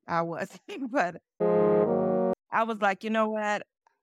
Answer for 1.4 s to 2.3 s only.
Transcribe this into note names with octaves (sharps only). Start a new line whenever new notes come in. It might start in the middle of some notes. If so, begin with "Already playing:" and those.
Already playing: F3 G#3
G#2 D#3
F#3 A#3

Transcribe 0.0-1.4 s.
I was, but